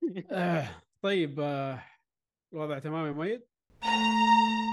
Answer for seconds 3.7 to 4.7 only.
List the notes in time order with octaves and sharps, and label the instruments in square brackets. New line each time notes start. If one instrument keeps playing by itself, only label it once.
[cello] A3 [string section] A#5